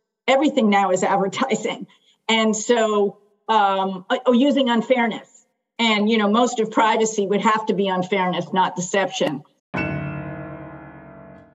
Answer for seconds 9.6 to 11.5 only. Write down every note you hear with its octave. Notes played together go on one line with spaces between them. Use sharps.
F#1 D2 G#2 F#6 C#7 E7